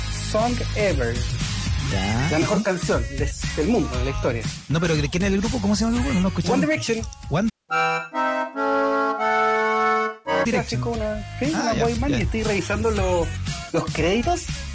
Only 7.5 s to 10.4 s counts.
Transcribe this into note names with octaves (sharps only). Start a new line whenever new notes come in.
E3 G5 E6 F6
C4 D#4 E5
A3 C#4
A3 A4 F#5
F#2 D#3 D#4 C#5 B5